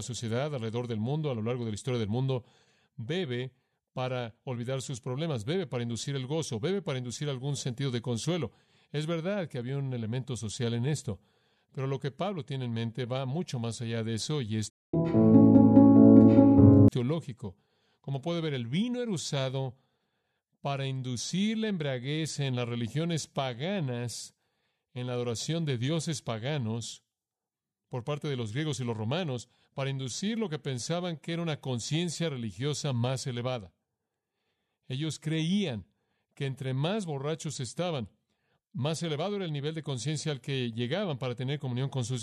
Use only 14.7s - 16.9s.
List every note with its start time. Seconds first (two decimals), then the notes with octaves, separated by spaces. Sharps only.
14.93 E3
15.14 A2
15.34 C#4
15.55 C#4
15.76 C#4
15.96 A2
16.16 C#4
16.37 C#4
16.58 G#2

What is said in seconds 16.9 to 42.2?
teológico. Como puede ver, el vino era usado para inducir la embriaguez en las religiones paganas, en la adoración de dioses paganos, por parte de los griegos y los romanos, para inducir lo que pensaban que era una conciencia religiosa más elevada. Ellos creían que entre más borrachos estaban, más elevado era el nivel de conciencia al que llegaban para tener comunión con sus